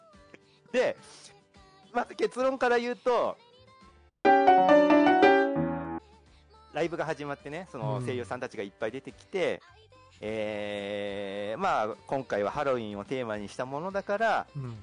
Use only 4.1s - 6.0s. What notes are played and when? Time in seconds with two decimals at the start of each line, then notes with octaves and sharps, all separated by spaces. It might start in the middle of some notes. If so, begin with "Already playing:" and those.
4.25 C#4 G4 G5
4.47 F#4 F#5
4.58 F#3
4.69 D4 D5
4.90 D4 E4 D5
5.06 F#4 F#5
5.23 C#4 G4 G5
5.56 E2